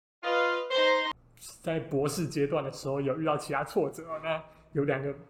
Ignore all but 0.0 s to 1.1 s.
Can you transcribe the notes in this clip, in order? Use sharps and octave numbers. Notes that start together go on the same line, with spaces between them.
F4 B4 D#5 F5
D#4 C5 C6